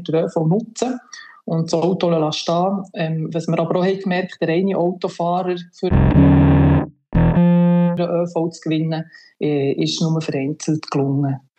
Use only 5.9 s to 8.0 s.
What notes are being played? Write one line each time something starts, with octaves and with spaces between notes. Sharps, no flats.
F1 C2 F2
E2 D3 F#3 C#4
E1 E2
F3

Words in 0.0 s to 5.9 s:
den ÖV nutzen und das Auto stehen ähm, Was wir aber auch haben gemerkt der reine Autofahrer für